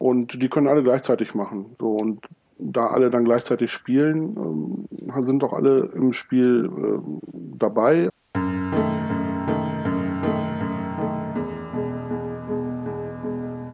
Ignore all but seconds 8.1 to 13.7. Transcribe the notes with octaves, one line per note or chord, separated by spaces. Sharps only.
F#2
D#3 A3
F#2
D#3 A3
F#2
D#3 A3
F#2
D#3 A3
E2
B2 G#3
E2
B2 G#3
E2
B2 G#3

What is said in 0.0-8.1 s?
und die können alle gleichzeitig machen. So und da alle dann gleichzeitig spielen, ähm, sind doch alle im Spiel äh, dabei.